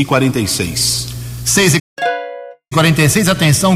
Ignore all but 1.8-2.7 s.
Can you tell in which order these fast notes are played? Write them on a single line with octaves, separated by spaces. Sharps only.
C#5 F5 B4